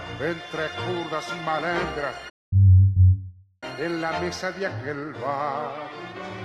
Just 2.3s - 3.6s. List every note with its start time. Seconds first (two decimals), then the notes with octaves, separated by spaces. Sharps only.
2.52 G2
2.66 F#2
2.79 G2
2.96 F#2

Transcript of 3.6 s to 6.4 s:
en la mesa de aquel bar.